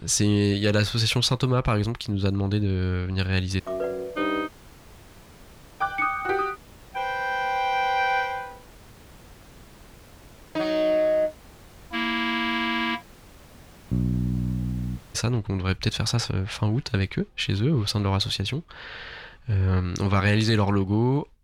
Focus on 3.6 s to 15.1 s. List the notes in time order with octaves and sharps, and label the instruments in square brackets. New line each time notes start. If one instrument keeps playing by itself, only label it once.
[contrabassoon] F#2 [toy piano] E5 D6
[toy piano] B4 D5 F#5
[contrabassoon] G2 [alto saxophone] D#4 [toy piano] C5
[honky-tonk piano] G5 D6 F#6
[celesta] D#6 C#7
[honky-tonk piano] F#4 G4
[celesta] D#6
[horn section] B4 C5 G5
[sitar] F#3 D#4
[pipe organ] A#3 E4
[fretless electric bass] B1